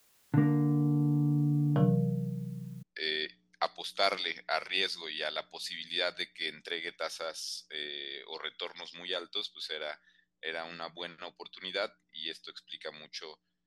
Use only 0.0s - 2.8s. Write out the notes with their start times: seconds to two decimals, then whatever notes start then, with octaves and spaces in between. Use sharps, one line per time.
0.34 D3 A#3
1.76 C3 E3 F#3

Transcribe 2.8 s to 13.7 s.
apostarle a riesgo y a la posibilidad de que entregue tasas o retornos muy altos, pues era, era una buena oportunidad y esto explica mucho